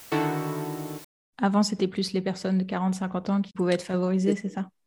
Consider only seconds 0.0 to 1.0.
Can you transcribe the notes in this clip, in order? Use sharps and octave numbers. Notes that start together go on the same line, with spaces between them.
D3 D#3 E4 F#4 A4